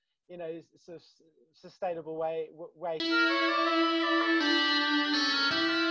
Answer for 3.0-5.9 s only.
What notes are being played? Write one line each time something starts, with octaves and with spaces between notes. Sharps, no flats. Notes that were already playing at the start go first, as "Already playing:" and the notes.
Already playing: E4
A#4
C#5
D5
E5
E5
E5
D5
A4
D4 G4
G4
C#4 A4
A#4
E4 G4
F4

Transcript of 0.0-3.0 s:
you know sort of sustainable way way